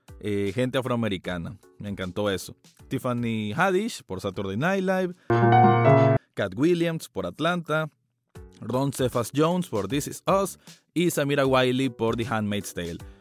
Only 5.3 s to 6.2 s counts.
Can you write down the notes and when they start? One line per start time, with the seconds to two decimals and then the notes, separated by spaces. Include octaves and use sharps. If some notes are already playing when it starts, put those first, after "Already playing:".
Already playing: A#2
5.42 A#2
5.52 F#5
5.64 A#2
5.85 C#3 E5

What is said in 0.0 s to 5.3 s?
eh, gente afroamericana. Me encantó eso. Tiffany Haddish por Saturday Night Live,